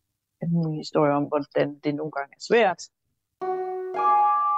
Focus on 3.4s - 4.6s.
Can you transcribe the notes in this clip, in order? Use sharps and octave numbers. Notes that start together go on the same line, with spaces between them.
F#4
F5 G#5 D6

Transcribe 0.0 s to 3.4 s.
nogle historier om, hvordan det nogle gange er svært.